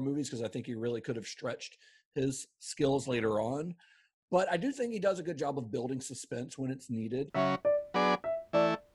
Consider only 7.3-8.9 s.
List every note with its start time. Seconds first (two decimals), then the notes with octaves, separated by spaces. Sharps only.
7.34 C#3 F#3 C#4 E5
7.65 D5
7.94 F#3 B3 D4 G#4 D5
8.24 E5
8.53 E3 A3 E4 D5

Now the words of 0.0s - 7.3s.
movies because I think he really could have stretched his skills later on. But I do think he does a good job of building suspense when it's needed.